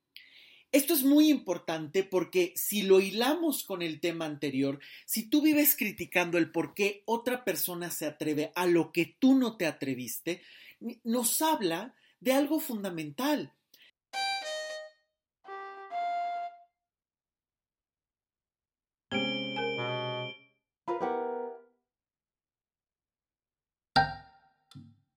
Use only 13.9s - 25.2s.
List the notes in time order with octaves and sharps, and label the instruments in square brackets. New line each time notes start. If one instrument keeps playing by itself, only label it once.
[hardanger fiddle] G5
D#5
[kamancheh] G4
F5
[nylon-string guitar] C3 G#3 C#4 [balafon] B3 G4 G5 [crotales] D7 G7
[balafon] A#4 G#5
[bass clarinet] B2
[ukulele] F4 A#4 B4 [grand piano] B5
[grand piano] B3 A#4 [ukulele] E4 G4 F#5
[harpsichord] F5 G5 A#5